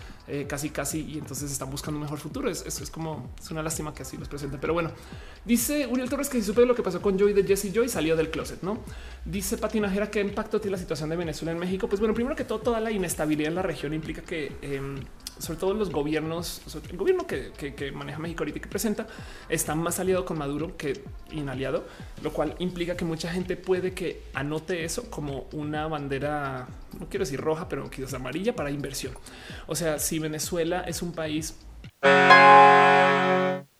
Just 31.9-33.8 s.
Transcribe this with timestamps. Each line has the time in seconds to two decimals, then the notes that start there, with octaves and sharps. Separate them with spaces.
32.03 C#3 F#3
32.30 G#5 C6